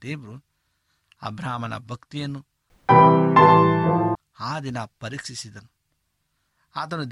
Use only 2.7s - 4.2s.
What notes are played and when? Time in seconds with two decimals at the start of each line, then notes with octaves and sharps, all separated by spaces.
2.89 C3 E3 G3 G5 B5
3.36 A2 E3 G3 A5 C6
3.83 A2 F3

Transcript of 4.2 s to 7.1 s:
ಆ ದಿನ ಪರೀಕ್ಷಿಸಿದನು. ಆತನು